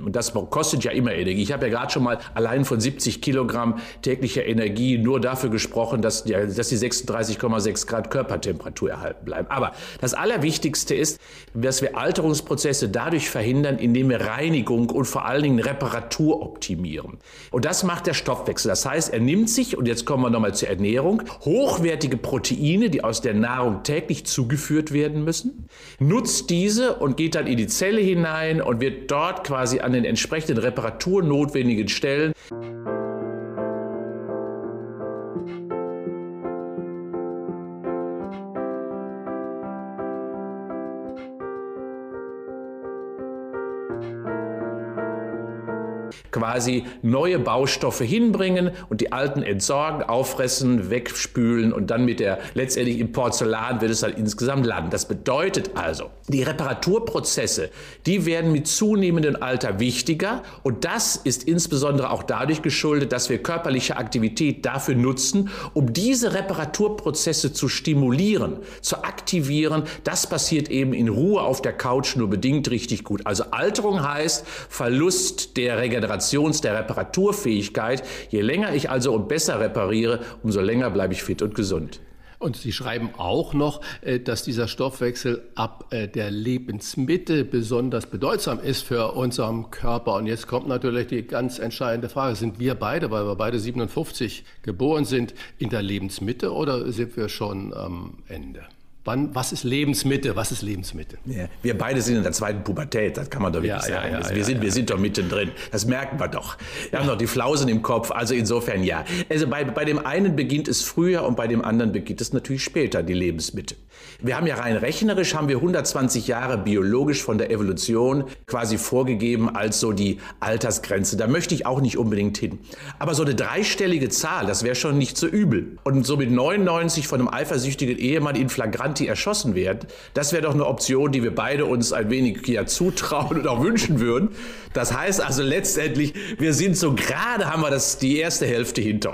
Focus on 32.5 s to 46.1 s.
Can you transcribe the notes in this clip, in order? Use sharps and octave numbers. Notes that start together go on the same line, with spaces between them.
A#2
A3 E4 G4 C5
A#2
A3 E4 G4 C5
A#2
A3 E4 G4 C5
A#2
A3 E4 G4 C5
F3
C4 F4 A4
F3
C4 F4 A4
F3
C4 F4 A4
F3
C4 F4 A4
G3
C4 E4 G4
G3
C4 E4 G4
G3
C4 E4 G4
G3
C4 E4 G4
C4
G4 A#4
C4
G4 A#4
C4
G4 A#4
C4
G4 A#4
A#2
A3 E4 A#4
A#2
A3 E4 A#4
A#2
A3 E4 A#4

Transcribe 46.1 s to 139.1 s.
quasi neue Baustoffe hinbringen und die alten entsorgen, auffressen, wegspülen und dann mit der letztendlich im Porzellan wird es dann insgesamt landen. Das bedeutet also, die Reparaturprozesse, die werden mit zunehmendem Alter wichtiger und das ist insbesondere auch dadurch geschuldet, dass wir körperliche Aktivität dafür nutzen, um diese Reparaturprozesse Prozesse zu stimulieren, zu aktivieren, das passiert eben in Ruhe auf der Couch nur bedingt richtig gut. Also Alterung heißt Verlust der Regenerations-, der Reparaturfähigkeit. Je länger ich also und besser repariere, umso länger bleibe ich fit und gesund. Und Sie schreiben auch noch, äh, dass dieser Stoffwechsel ab äh, der Lebensmitte besonders bedeutsam ist für unseren Körper. Und jetzt kommt natürlich die ganz entscheidende Frage, sind wir beide, weil wir beide 57 geboren sind, in der Lebensmitte oder sind wir schon am Ende? Wann, was ist Lebensmitte? Was ist Lebensmitte? Ja, wir beide sind in der zweiten Pubertät, das kann man doch wirklich ja, sagen. Ja, wir, sind, wir sind doch mittendrin. Das merken wir doch. Wir haben doch die Flausen im Kopf. Also insofern ja. Also bei, bei dem einen beginnt es früher und bei dem anderen beginnt es natürlich später, die Lebensmitte. Wir haben ja rein rechnerisch, haben wir 120 Jahre biologisch von der Evolution quasi vorgegeben als so die Altersgrenze. Da möchte ich auch nicht unbedingt hin. Aber so eine dreistellige Zahl, das wäre schon nicht so übel. Und so mit 99 von einem eifersüchtigen Ehemann in Flagrant Anti erschossen werden. Das wäre doch eine Option, die wir beide uns ein wenig ja zutrauen und auch wünschen würden. Das heißt also letztendlich, wir sind so gerade haben wir das die erste Hälfte hinter